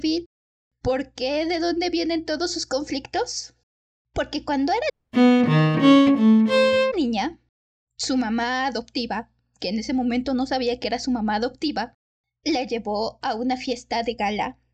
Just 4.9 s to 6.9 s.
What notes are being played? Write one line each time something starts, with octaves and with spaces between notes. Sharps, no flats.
B3
D#3
C#4
A3
C5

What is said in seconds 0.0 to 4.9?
Vil? ¿Por qué? ¿De dónde vienen todos sus conflictos? Porque cuando era